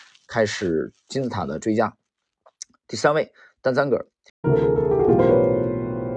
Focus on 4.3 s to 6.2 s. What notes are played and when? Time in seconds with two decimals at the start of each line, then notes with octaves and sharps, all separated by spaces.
4.44 D2 C3 E3 A#4
4.52 A4
4.62 G#4 A#4
4.76 A4
4.83 G#4
4.91 G4
4.99 F#4 G#4
5.07 B1 A2 E3 F4 G4
5.18 A#4 C5
5.29 B4 C#5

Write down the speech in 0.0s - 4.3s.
开始金字塔的追加。第三位，单三个，